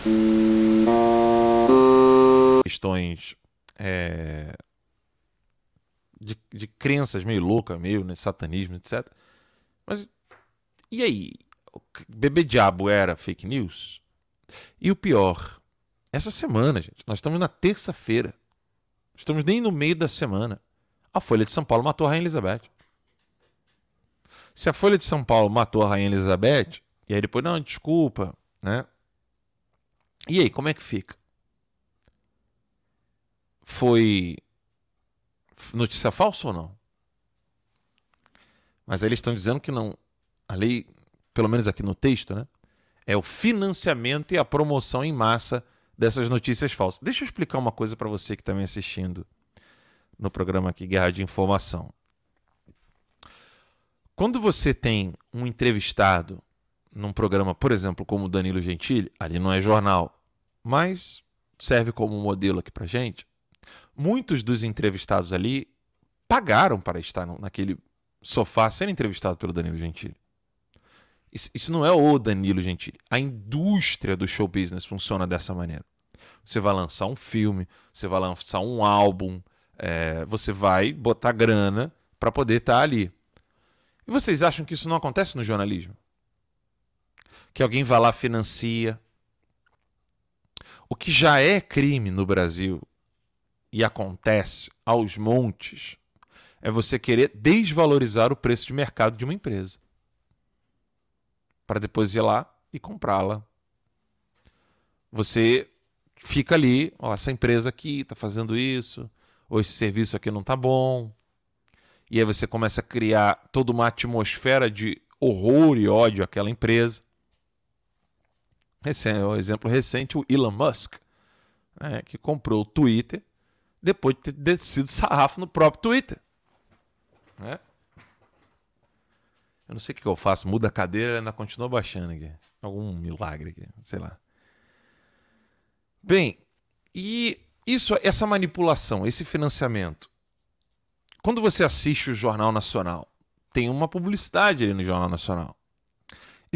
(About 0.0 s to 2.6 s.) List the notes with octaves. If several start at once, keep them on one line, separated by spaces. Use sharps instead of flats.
A2
A#2
C3